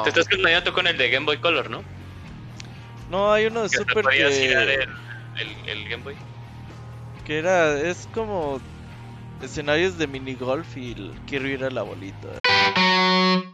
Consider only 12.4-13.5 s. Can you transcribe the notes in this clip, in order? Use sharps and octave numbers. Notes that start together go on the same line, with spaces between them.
G4 B4
F#3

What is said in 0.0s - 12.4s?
Te estás confundiendo con el de Game Boy Color, ¿no? No, hay uno de Super que... el, el, Game Boy. Que era, es como escenarios de mini golf y el Kirby era la bolita.